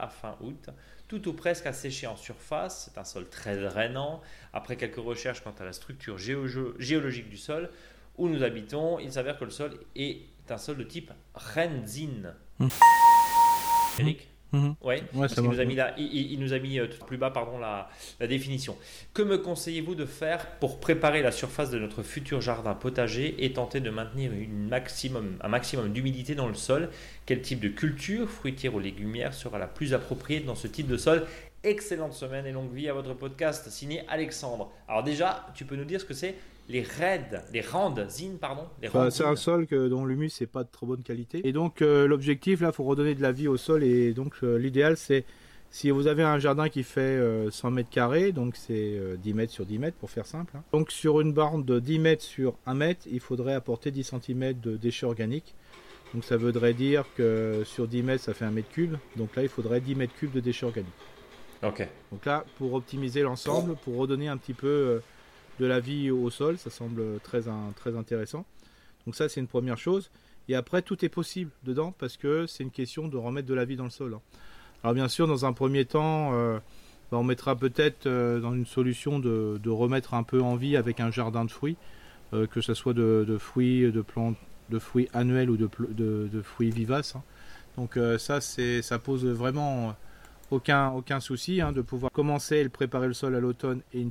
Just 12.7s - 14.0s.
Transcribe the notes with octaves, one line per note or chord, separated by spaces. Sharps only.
A#5